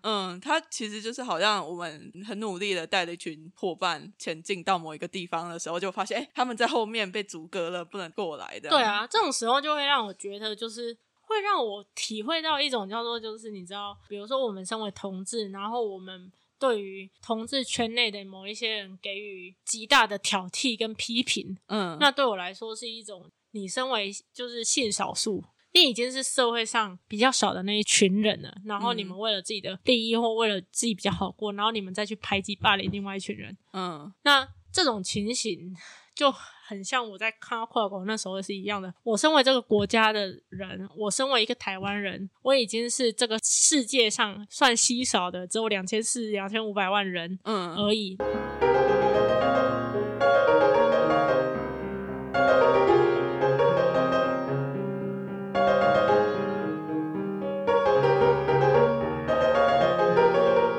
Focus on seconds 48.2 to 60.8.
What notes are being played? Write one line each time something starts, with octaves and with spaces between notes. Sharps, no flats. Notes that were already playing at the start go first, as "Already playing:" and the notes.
Already playing: C#2 G#2 G#4 C5
C#2
C3 G4 A#4
G#4 C5
G3 G#4 C5
G#4 C5
A#2 C5 D#5
C5 D#5
C4 C#5 F5
C5 D#5
A#2
G#3
C#4 C#5 F5
C5 D#5
D#3 A#4 C#5
G#4 C5
A#3 A#4 C#5
C5 D#5
D#3
C#5 F5
C3 C5 D#5
C#2
G3
C3
C4 C#5 F5
C5 D#5
C3 A#4 C#5
G4 A#4
C3 F4 G#4
C3
C#3 G#4 C5
A#4 C#5
F3
C5 D#5
C4 C5 D#5
C5 D#5
C4
C#3
G3
G3
G3
G3 C#5 F5
C5 D#5
G#2 C#5 F5
C5 D#5
G#2 G#4 C5
G3
D#3
D#3
G3
C#4
C#4 A#4 C#5
G#4 C5
C#3
G4 A#4
C#2 G4 A#4
C#3 G4 A#4
G#4 C5
A#3 A#4 C#5
D#2
C#4 C5 D#5
C5 D#5
C#4 C#5 F5
C#5 F5
F3 C5 D#5
G#4 C5
F3
G4 A#4
A#3 C#5
C5
A#4